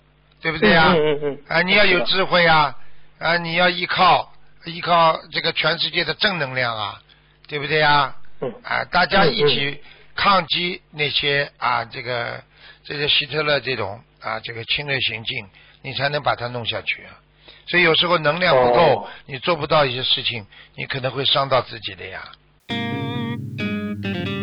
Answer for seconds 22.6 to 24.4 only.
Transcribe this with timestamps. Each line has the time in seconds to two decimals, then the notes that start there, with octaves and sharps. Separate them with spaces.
22.70 G#2 C3 A#3
22.92 A#2 C#3
23.14 G#2
23.59 G2 A#2 G#3
23.75 G2
23.89 G#2
24.04 G2 A#2 G3
24.15 A#2 C#3 F3
24.26 G3